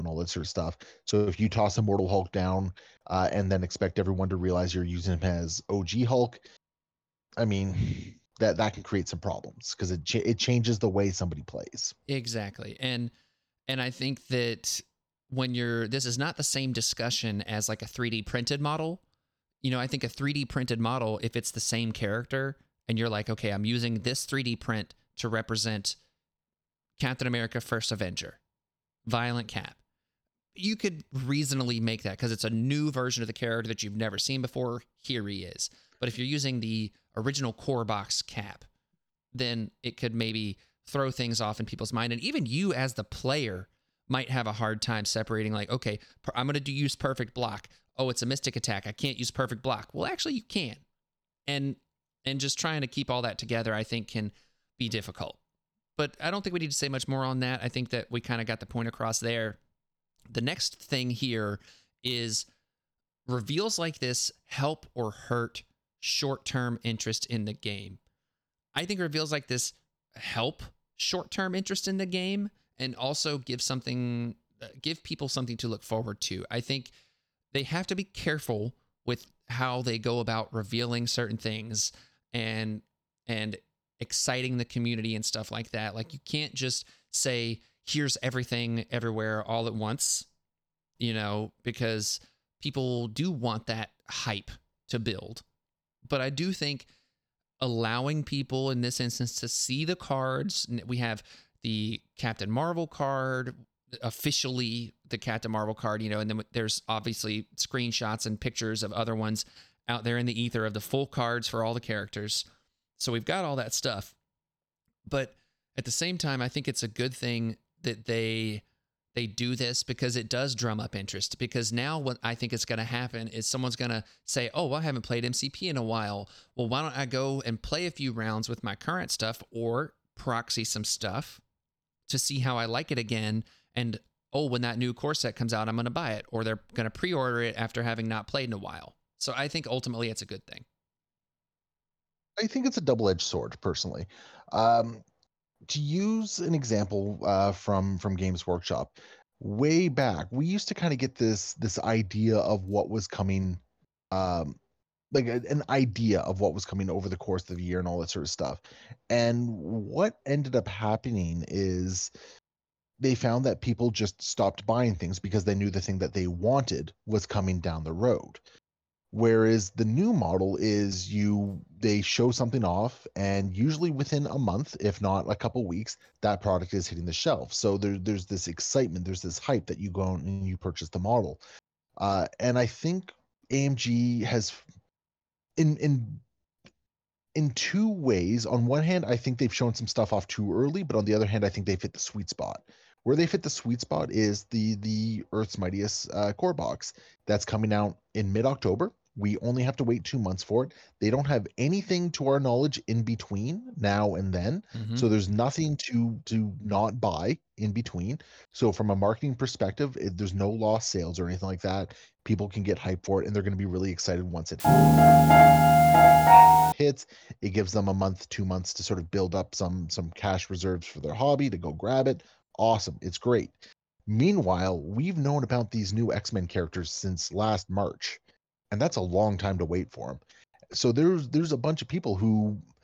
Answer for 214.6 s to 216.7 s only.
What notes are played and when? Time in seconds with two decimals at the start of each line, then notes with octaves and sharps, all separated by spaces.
214.64 D#2 C#3 F3 G#3 F5 G#5
214.98 F5 G#5
215.30 F5 G#5
215.94 F5 G#5
216.27 F#5 A#5